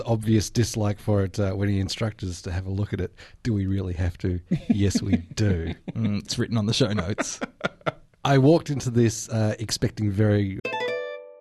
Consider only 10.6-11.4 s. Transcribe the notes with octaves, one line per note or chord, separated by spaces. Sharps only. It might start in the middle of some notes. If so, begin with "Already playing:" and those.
C5
A5
B4
D5